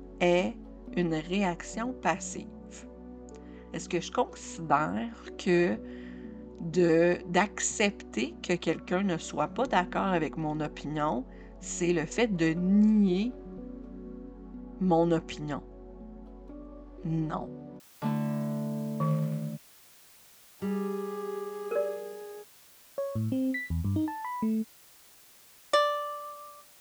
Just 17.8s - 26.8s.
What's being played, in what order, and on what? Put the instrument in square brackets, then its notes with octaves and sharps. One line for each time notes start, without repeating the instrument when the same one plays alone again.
[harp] D3 A3 E4
[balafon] D#3
[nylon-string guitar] G3 [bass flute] G4 [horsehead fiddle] G#4
[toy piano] A#4 D5
[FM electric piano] C#5
A2
C4
B6
E2
G2
D#4
A5
B5
A3
[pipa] D5